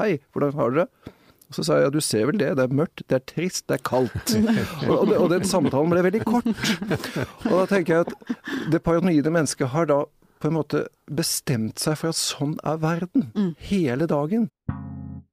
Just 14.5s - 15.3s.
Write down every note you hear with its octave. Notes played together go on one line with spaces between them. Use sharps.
F2 C#3 G#3 C4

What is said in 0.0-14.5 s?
'Hei, hvordan har dere det?' Og så sa jeg ja, du ser vel det, det er mørkt, det er trist, det er kaldt. og, det, og den samtalen ble veldig kort. Og da tenker jeg at det paranoide mennesket har da på en måte bestemt seg for at sånn er verden. Mm. Hele dagen.